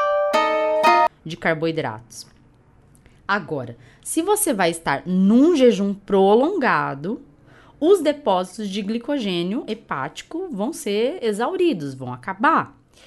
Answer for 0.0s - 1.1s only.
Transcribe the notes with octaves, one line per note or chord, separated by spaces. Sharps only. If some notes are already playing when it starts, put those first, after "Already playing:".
Already playing: D5 G5 D6
D#4 A4 D#5 A#5
F4 A4 D#5 A#5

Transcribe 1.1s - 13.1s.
de carboidratos. Agora, se você vai estar num jejum prolongado, os depósitos de glicogênio hepático vão ser exauridos, vão acabar.